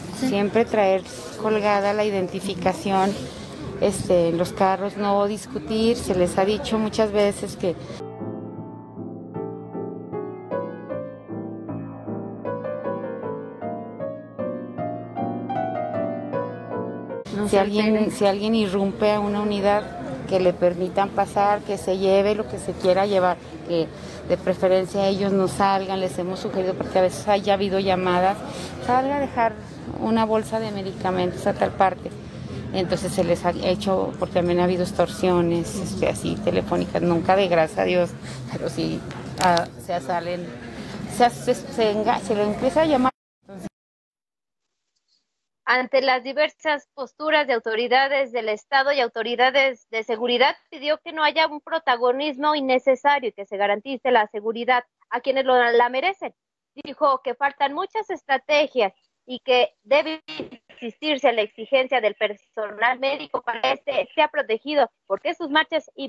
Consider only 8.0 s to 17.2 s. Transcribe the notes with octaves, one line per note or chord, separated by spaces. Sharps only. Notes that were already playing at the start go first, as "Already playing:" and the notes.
Already playing: A#1 G4 A4
A2 F3 G#3 C4
A#1
A2 F3 G#3 C4
A#1 G4 A4
A2 F3 G#3 C4 G4 A4
A#1 F#4 G#4
A2 F3 G#3 C4 B4 C#5
A1 C5 D5
A2 E3 G3 A#3
A1
A2 E3 G3 A#3
A1 B4 C#5
C5 D5
A2 E3 G3 A#3 B4 C#5
A#4 C5
A1 A4 B4
A2 E3 G3 A#3 D#5 F5
A#1 C#5 D#5
A#2 F#3 B3 D4 C5 D5
A#1 D#5 F5
A#2 F#3 B3 D4 F5 G5
G5
A#1 E5 F#5
D#5 F5
A#2 F#3 B3 D4 D5 E5
A#1 B4 C#5
A#2 F#3 B3 D4 A4 B4
A#4 C5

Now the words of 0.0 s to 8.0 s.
siempre traer colgada la identificación este, los carros, no discutir, se les ha dicho muchas veces que